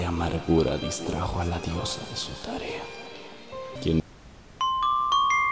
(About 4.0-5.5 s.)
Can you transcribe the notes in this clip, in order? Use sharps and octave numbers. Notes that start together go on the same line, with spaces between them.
C6
D6
C#6
C7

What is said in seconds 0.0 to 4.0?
de amargura distrajo a la diosa de su tarea, quien